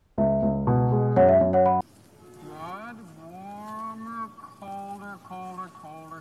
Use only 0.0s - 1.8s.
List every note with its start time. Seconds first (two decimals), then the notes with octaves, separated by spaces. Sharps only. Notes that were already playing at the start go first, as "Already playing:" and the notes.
0.18 C#2 E5
0.42 C#2
0.67 B2
0.92 G#3
1.16 F#2 C#5 F#5
1.29 E5
1.41 F#2
1.53 C#5 F#5
1.66 F#5 B5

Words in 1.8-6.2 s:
Good. Warmer, colder, colder, colder.